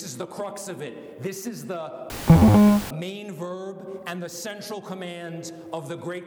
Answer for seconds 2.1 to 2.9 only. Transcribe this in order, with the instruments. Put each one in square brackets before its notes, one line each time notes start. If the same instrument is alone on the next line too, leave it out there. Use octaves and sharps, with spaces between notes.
[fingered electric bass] E3
F2
A3
G#2
G#3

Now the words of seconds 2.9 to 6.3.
main verb and the central command of the Great